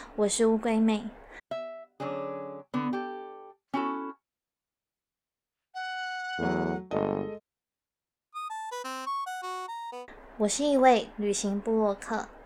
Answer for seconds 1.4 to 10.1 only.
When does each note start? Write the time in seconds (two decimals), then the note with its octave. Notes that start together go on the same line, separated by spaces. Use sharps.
1.51 E5
2.00 D3 F#3 C#4 D4 G#4
2.74 D3 B3
2.93 G4 A4
3.74 C#4 E4 F#4 A4
5.74 F#5
6.38 E2 F#3 A3
6.91 G1 G#3 A4 D#5
8.35 D#6
8.50 A5
8.72 B4
8.85 C4
9.06 C#6
9.26 F#5
9.43 F#4
9.68 A#5
9.92 B3